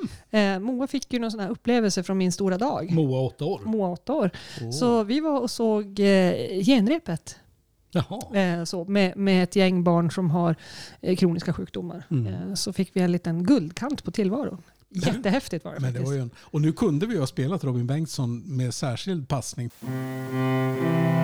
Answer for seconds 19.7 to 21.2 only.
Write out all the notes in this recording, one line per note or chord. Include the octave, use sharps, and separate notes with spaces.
C3
C3
C3 E3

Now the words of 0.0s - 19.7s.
Eh, Moa fick ju någon sån här upplevelse från min stora dag. Moa åtta år. Moa åtta år. Åh. Så vi var och såg eh, genrepet. Jaha. Eh, så, med, med ett gäng barn som har eh, kroniska sjukdomar. Mm. Eh, så fick vi en liten guldkant på tillvaron. Jättehäftigt var det Men det faktiskt. var ju en, och nu kunde vi ju ha spelat Robin Bengtsson med särskild passning